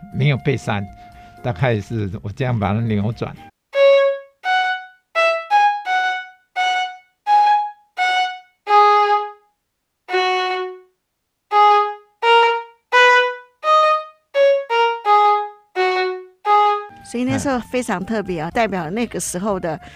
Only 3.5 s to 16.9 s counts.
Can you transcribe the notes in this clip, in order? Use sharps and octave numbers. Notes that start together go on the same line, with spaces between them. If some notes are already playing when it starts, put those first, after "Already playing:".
C#5
F#5
E5
G#5
F#5
F#5
G#5
F#5
G#4
F#4
G#4
A#4
B4
D#5
C#5
A#4
G#4
F#4
G#4